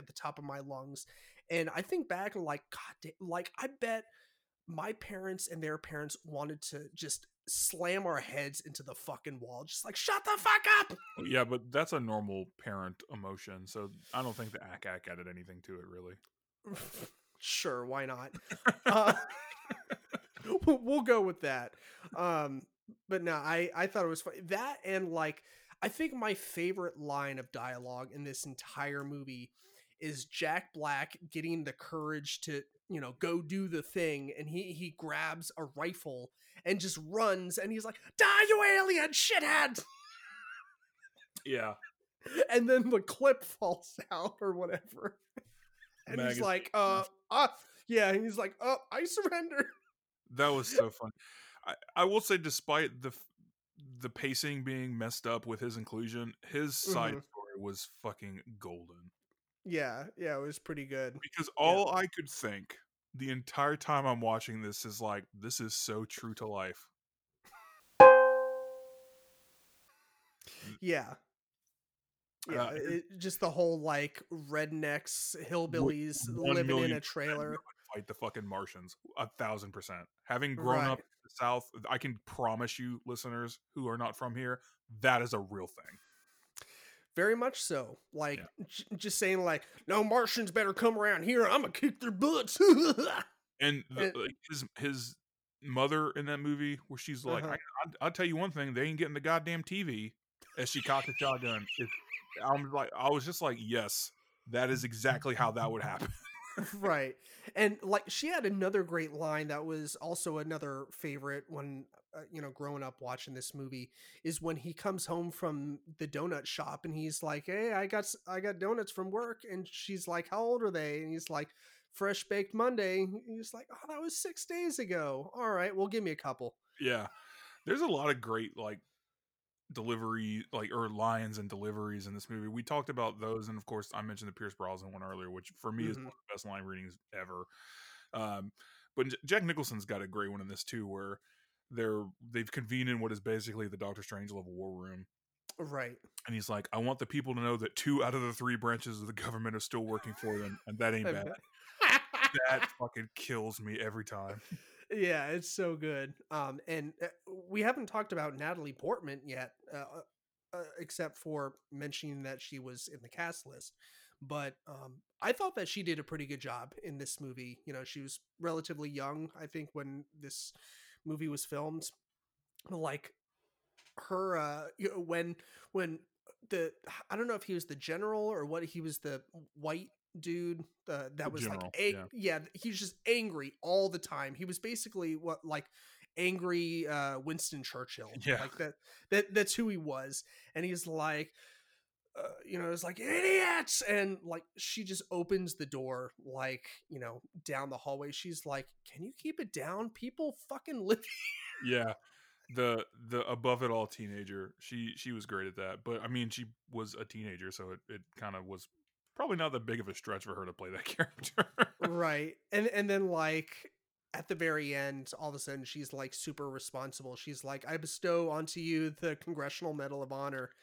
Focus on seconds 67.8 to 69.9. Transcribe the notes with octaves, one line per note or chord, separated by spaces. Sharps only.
C5 G#5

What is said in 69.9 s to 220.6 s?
Yeah. Yeah, Uh, it, just the whole like rednecks, hillbillies living in a trailer. Fight the fucking Martians, a thousand percent. Having grown up in the South, I can promise you, listeners who are not from here, that is a real thing. Very much so. Like, Yeah. j- just saying, like, no Martians better come around here. I'm gonna kick their butts. And the, And- his his mother in that movie, where she's like, Uh-huh. I, I, "I'll tell you one thing, they ain't getting the goddamn TV." As she cocked the shotgun, I'm like, I was just like, "Yes, that is exactly how that would happen." right and like she had another great line that was also another favorite when uh, you know growing up watching this movie is when he comes home from the donut shop and he's like hey i got I got donuts from work and she's like how old are they and he's like fresh baked Monday. He's like, oh, that was six days ago. All right, well, give me a couple. Yeah, there's a lot of great like delivery like or lines and deliveries in this movie. We talked about those, and of course, I mentioned the Pierce Brosnan one earlier, which for me mm-hmm. is one of the best line readings ever. Um, but Jack Nicholson's got a great one in this too, where they're they've convened in what is basically the Doctor Strangelove war room. Right. And he's like, I want the people to know that two out of the three branches of the government are still working for them, and that ain't bad. that fucking kills me every time. Yeah, it's so good. Um, and uh, we haven't talked about Natalie Portman yet, uh, uh, uh, except for mentioning that she was in the cast list. But um, I thought that she did a pretty good job in this movie. You know, she was relatively young, I think, when this movie was filmed. Like her, uh, you know, when when the I don't know if he was the general or what he was the white dude uh, that was general, like a- yeah. yeah he's just angry all the time he was basically what like angry uh winston churchill yeah like that that that's who he was and he's like uh, you know, it's like idiots, and like she just opens the door, like you know, down the hallway. She's like, "Can you keep it down? People fucking live." Here. Yeah, the the above it all teenager. She she was great at that, but I mean, she was a teenager, so it it kind of was probably not that big of a stretch for her to play that character. right, and and then like at the very end, all of a sudden she's like super responsible. She's like, I bestow onto you the Congressional Medal of Honor.